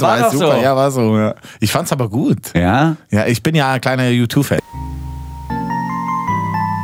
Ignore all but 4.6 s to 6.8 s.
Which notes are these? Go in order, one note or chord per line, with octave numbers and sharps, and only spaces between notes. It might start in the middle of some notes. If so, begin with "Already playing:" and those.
Already playing: A#5
C#2 C3 D#3
C3 F3 A#3 C#4 A5
A#5
C6
C6
G#2 E3 G3 B5
A5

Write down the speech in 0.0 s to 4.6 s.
war doch super. so. Ja, war so. Ja. Ich fand's aber gut. Ja? Ja, ich bin ja ein kleiner U2-Fan.